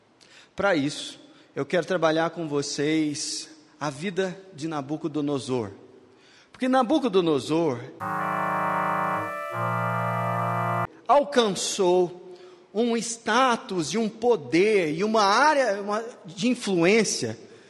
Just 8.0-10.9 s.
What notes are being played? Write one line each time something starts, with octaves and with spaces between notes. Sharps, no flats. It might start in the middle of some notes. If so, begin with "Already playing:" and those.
Already playing: G#2 D#3 F#3
D5 E5
A#2 F3
D5 E5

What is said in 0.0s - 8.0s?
Para isso, eu quero trabalhar com vocês a vida de Nabucodonosor. Porque Nabucodonosor